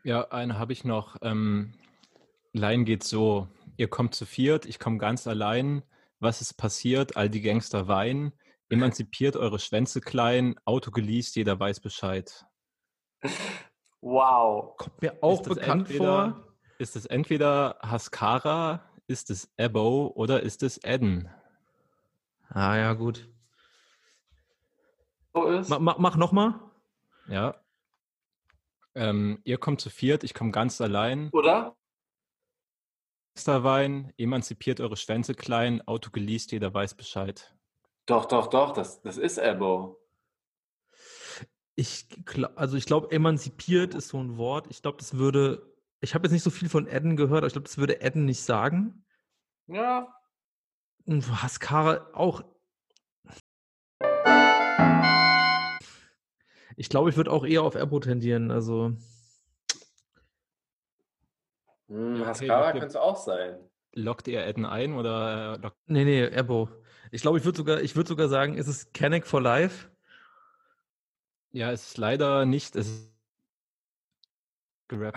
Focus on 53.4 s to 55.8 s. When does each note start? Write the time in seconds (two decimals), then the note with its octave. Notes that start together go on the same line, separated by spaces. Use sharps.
54.01 C5 D5
54.25 B3 D4 A4 E5 F#5 F#6
54.59 F5
54.79 E2 C#4 E5
55.02 F#5 C6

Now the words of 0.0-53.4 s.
Ja, eine habe ich noch. Ähm, Line geht so. Ihr kommt zu viert, ich komme ganz allein. Was ist passiert? All die Gangster weinen. Emanzipiert eure Schwänze klein. Auto geleast, jeder weiß Bescheid. Wow. Kommt mir auch Ist das bekannt entweder- vor. Ist es entweder Haskara, ist es Ebo oder ist es Eden? Ah ja, gut. So ist. Ma, ma, mach noch mal. Ja. Ähm, ihr kommt zu viert, ich komme ganz allein. Oder? Wein, emanzipiert eure Schwänze klein, Auto geleast, jeder weiß Bescheid. Doch, doch, doch. Das, das ist Ebo. Ich, also ich glaube, emanzipiert ist so ein Wort. Ich glaube, das würde, ich habe jetzt nicht so viel von Eden gehört, aber ich glaube, das würde Eden nicht sagen. Ja. Und Haskara auch.